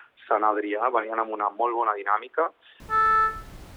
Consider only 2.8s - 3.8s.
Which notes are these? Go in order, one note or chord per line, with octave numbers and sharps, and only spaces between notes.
A4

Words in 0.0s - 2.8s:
Sant Adrià, venien amb una molt bona dinàmica,